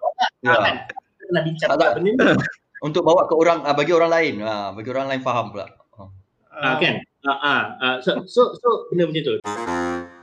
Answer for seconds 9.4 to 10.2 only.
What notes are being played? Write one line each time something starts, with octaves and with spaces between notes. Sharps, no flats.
G#2
A#2
F2